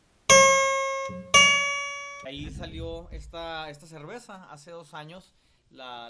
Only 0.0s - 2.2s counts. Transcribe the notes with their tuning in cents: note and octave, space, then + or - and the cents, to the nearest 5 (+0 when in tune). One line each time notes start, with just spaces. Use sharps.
C#5 -45
C#5 +35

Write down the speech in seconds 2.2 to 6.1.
ahí salió esta, esta cerveza hace dos años, la,